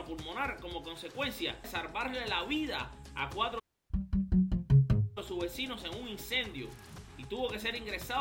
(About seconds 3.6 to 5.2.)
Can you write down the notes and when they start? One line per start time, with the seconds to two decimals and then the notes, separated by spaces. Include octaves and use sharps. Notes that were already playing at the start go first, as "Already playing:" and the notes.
3.93 G3
4.13 G3
4.32 F#3
4.52 F3
4.70 C#3
4.90 G#2